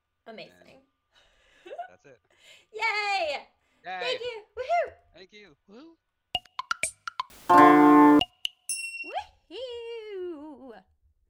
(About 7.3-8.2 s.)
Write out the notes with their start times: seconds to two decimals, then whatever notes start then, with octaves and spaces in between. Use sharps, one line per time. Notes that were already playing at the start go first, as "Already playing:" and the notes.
7.49 F3
7.54 D4
7.58 D3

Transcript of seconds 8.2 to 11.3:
Woohoo!